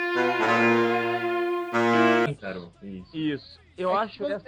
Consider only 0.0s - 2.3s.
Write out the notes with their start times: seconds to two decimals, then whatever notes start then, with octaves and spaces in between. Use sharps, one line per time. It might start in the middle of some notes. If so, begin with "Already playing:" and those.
Already playing: F4
0.15 B2
0.39 A2
0.47 A#2 F4
1.73 A#2
1.94 E4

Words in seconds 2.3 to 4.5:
Quintaro. Isso. Isso. Eu é, acho essa...